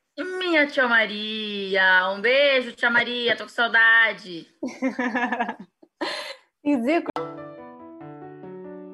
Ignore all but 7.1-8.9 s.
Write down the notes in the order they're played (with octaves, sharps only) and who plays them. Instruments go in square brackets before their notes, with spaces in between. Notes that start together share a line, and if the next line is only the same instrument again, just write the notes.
[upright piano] D3 [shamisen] E3
[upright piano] D5
B3
E4
D3
F#4
F#3
D4